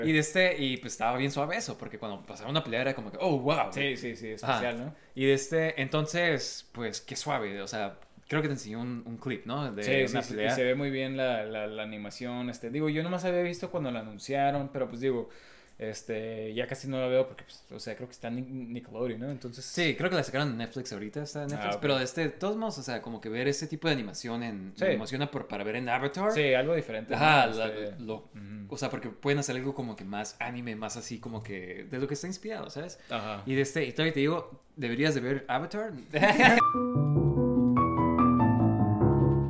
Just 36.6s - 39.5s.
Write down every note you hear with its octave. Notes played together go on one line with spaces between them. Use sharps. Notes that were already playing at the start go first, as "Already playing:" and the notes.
Already playing: D6
B3
D3
C#2
B3
B2
E2 C#6
E2 B5
B2 D6
A1 A5
A1
G#2
C#2
C#2